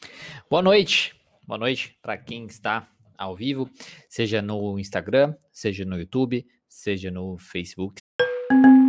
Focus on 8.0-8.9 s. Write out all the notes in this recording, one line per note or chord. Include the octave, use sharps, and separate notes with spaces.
B4
C4
C4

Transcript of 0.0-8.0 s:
Boa noite. Boa noite para quem está ao vivo, seja no Instagram, seja no YouTube, seja no Facebook.